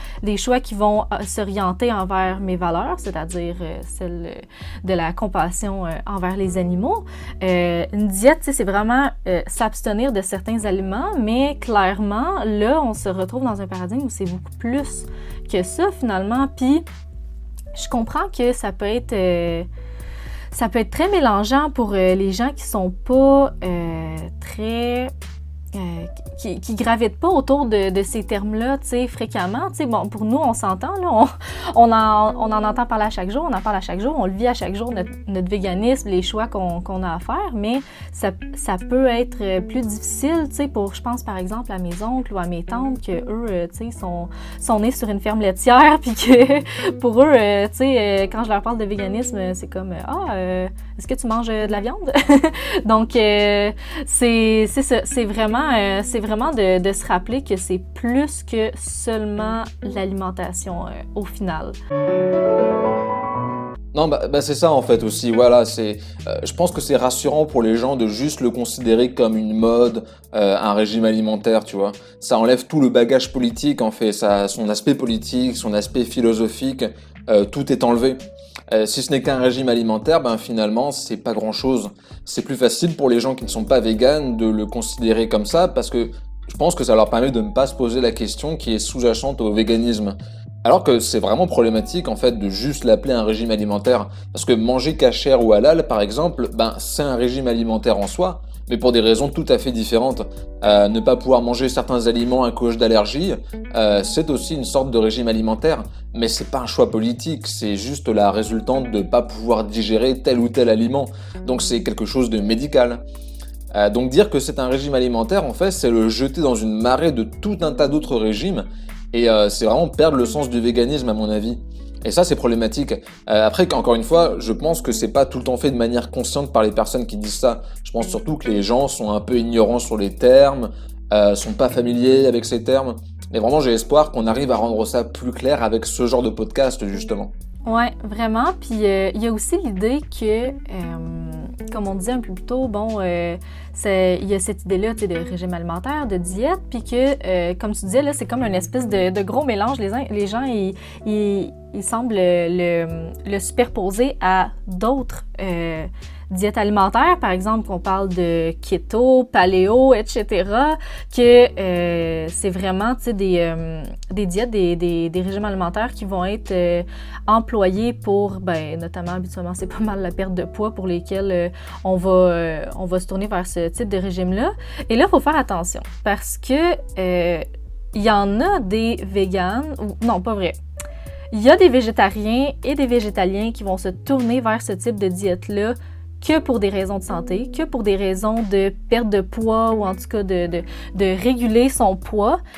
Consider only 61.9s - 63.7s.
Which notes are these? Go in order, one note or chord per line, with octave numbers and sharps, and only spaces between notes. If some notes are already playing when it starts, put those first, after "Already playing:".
Already playing: D3 D4 C#5
F#3
E4 C#5
A4
A3 B4
C#5
A2 B5
B3 B5
C#6
B2 B5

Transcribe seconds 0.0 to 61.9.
des choix qui vont euh, s'orienter envers mes valeurs, c'est-à-dire celle de la compassion envers les animaux. une diète, c'est vraiment s'abstenir de certains aliments, mais clairement, là, on se retrouve dans un paradigme où c'est beaucoup plus que ça finalement. Puis je comprends que ça peut être euh, ça peut être très mélangeant pour euh, les gens qui sont pas euh, très euh, qui, qui gravitent pas autour de, ces termes-là, tu sais, fréquemment. Tu sais, bon, pour nous, on s'entend, là, on, en, on, en, entend parler à chaque jour, on en parle à chaque jour, on le vit à chaque jour, notre, notre véganisme, les choix qu'on a à faire, mais ça, peut être plus difficile, tu sais, pour, je pense, par exemple, à mes oncles ou à mes tantes, que eux, euh, tu sais, sont, sont nés sur une ferme laitière, puis que pour eux, euh, tu sais, quand je leur parle de véganisme, c'est comme, ah, est-ce que tu manges de la viande? Donc, c'est c'est euh, c'est vraiment de, se rappeler que c'est plus que seulement l'alimentation euh, au final.